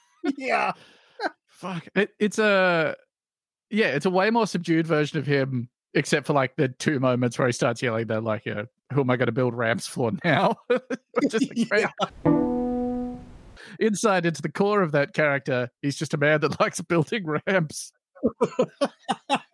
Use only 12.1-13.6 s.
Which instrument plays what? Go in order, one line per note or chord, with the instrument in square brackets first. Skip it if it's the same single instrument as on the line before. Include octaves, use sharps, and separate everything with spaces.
[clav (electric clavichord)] E3 D4 [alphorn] B3